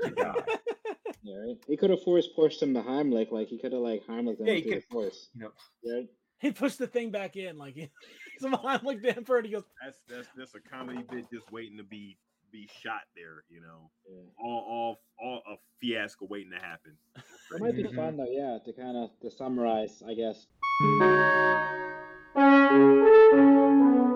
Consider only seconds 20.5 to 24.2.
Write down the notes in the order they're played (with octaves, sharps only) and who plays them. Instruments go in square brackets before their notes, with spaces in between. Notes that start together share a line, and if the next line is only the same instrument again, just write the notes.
[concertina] C#6
[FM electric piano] D3 G#3
[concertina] D#4 C#5 [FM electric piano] F#4
[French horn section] C#4
G#4
A4
C#4
B3